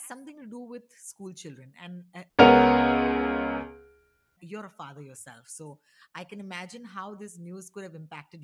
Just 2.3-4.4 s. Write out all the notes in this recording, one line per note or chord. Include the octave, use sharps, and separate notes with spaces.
C#2 B3 C#4 A#4 F#5 F7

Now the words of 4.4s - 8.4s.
your father yourself so I can imagine how this news could have impacted